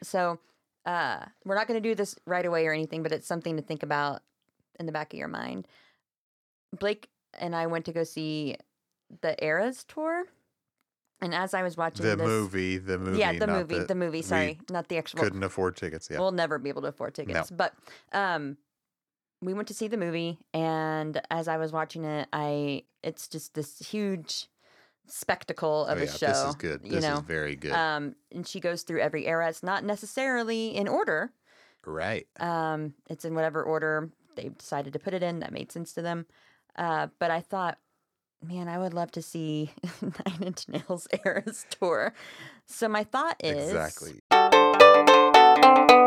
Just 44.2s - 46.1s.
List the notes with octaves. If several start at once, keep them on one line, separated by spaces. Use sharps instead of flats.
G3 F#4 A4
D3 A4 C5
G3
B4 D5
D3
A4 C5
D3
B3 F#4 A4
D3
C4
D3
B3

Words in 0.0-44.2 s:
So uh, we're not going to do this right away or anything, but it's something to think about in the back of your mind. Blake and I went to go see the Eras tour, and as I was watching The this, movie, the movie, yeah, the movie, the, movie. we Sorry, not the actual. Couldn't afford tickets. Yeah. We'll never be able to afford tickets. No. But um we went to see the movie and as I was watching it, I it's just this huge spectacle of Oh, a yeah, show. this is good. You This is know? very good. Um and she goes through every era. It's not necessarily in order. right. Um it's in whatever order they decided to put it in that made sense to them. Uh but I thought Man, I would love to see Nine Inch Nails Eras tour. So my thought is Exactly.